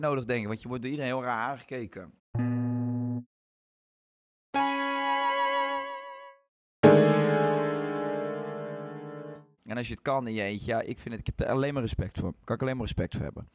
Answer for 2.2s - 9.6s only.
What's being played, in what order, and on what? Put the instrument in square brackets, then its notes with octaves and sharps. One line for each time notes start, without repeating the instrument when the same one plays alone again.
[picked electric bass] A#2 B3
[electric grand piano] C#4 G#5 [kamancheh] C#5 B5
[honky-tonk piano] D3 D#3 G#3 A3 D4 G#4